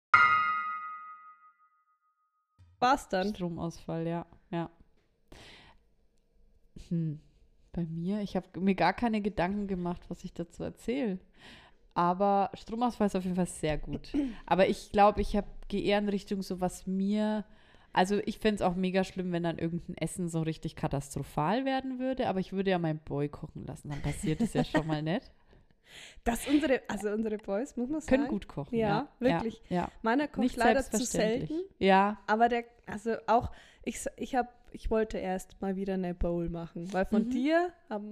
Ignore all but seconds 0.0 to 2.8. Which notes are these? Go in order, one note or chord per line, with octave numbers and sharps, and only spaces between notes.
D#6 F6 B6 C7